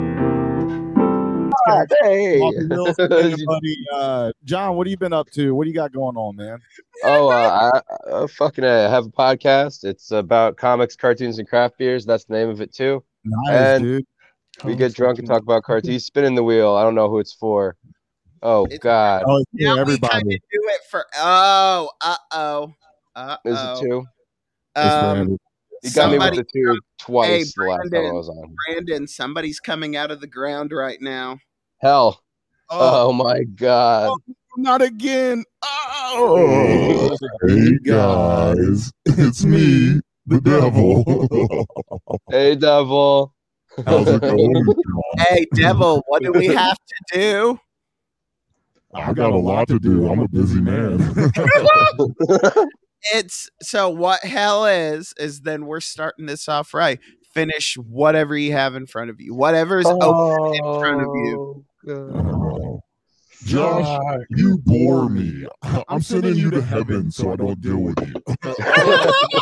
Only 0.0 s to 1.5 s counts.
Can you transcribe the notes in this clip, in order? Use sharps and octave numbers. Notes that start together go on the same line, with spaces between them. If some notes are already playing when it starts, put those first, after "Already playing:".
Already playing: E2 C3 E3 A#3
C3 E3 A#3
E3
G3 C4 F4 A4
E3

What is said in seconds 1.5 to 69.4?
That's hey. Mills, buddy, uh, John, what have you been up to? What do you got going on, man? oh, uh, I, I fucking uh, have a podcast. It's about comics, cartoons, and craft beers. That's the name of it too. Nice, And- dude. We get drunk and talk about cartoons. Spinning the wheel. I don't know who it's for. Oh It's- God, Oh, it's Now for we kind of everybody. do it for oh, uh oh, uh oh. is it oh. two? Um. You got me somebody, with the two twice the last time I Brandon. was on. Brandon, somebody's coming out of the ground right now. Hell. Oh, Oh my God. not again. Oh, Hey guys, it's me, the devil. Hey, devil. How's it going? Hey, devil, what do we have to do? I got a lot to do. I'm a busy man. It's so what hell is is then we're starting this off right. Finish whatever you have in front of you, whatever's open in front of you. Oh. Uh, Josh, you bore me. I'm sending you to heaven so I don't deal with you.